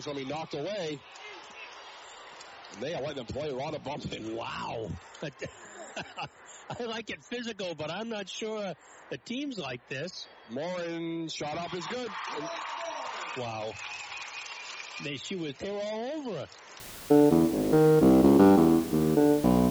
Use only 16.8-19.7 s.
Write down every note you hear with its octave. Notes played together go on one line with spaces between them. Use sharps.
D3
E2
G#1
D#3
C2
C#2
G2
E2
D#2
D3
B1